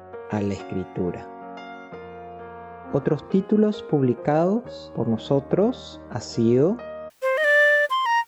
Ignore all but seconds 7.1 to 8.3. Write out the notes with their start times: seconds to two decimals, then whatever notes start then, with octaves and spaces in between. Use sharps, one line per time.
7.22 C5
7.37 D#5
7.44 D5
7.90 C6
8.06 A#5